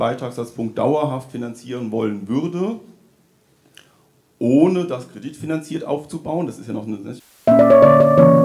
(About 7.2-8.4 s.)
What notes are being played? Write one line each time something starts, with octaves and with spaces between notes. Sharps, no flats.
A#2 A#3 C#4 E5
D5
C#5
D3 A#3 C#4 D5
D5
C#3 E3 A#3 C#4 C#5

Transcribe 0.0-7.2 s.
Beitragssatzpunkt dauerhaft finanzieren wollen würde, ohne das kreditfinanziert aufzubauen, das ist ja noch eine,